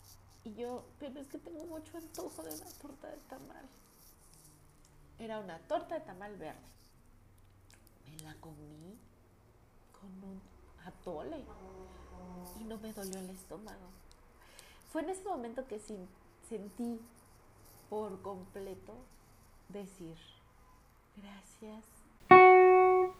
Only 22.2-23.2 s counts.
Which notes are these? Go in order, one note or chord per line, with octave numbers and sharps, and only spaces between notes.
F#4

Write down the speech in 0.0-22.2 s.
Y yo, pero es que tengo mucho antojo de una torta de tamal. Era una torta de tamal verde. Me la comí con un atole y no me dolió el estómago. Fue en ese momento que sentí por completo decir, gracias